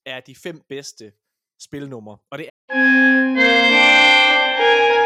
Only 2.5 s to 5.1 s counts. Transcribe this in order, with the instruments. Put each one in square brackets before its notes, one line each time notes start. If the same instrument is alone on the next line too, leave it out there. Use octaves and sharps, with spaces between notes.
[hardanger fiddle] C4 [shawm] G#5
[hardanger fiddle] A#3 [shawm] C5
[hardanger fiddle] D4 G5
A#4 G#5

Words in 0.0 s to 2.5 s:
er de fem bedste spilnumre. Og det